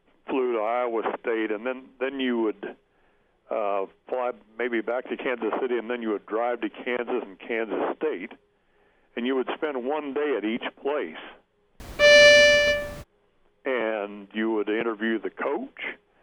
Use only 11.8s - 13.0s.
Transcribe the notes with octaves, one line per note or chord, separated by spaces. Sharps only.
D5